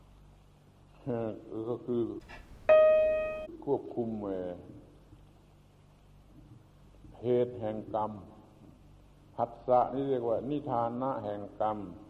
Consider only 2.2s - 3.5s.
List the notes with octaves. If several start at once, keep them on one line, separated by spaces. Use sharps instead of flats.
D#5